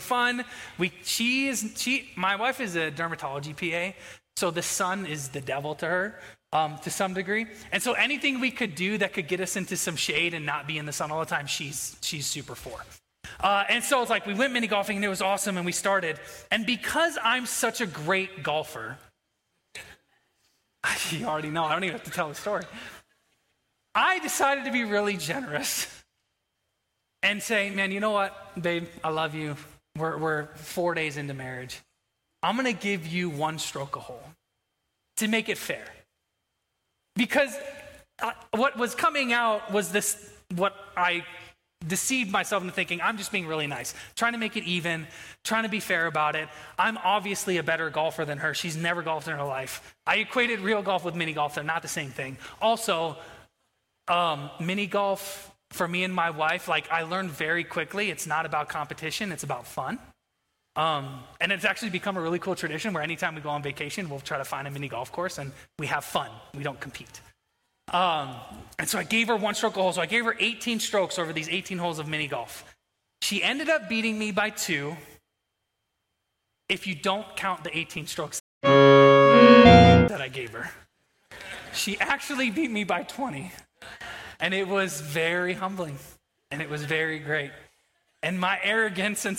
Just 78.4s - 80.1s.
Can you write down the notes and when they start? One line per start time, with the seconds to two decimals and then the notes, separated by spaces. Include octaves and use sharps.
78.64 C#3 C#5
79.26 A#3 B3
79.65 F2 A#2 F5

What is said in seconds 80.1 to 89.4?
that I gave her. She actually beat me by 20. And it was very humbling and it was very great. And my arrogance and